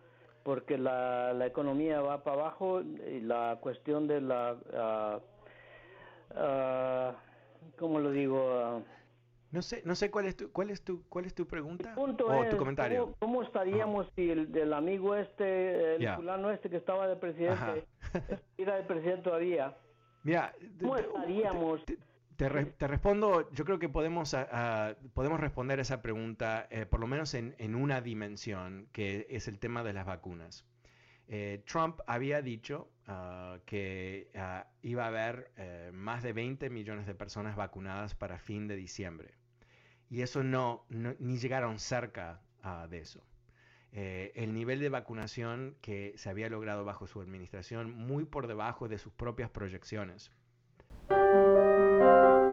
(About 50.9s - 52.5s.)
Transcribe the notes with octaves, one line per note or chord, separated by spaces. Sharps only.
G4 D5
G3
G4 D#5
G3
C4 F5
G4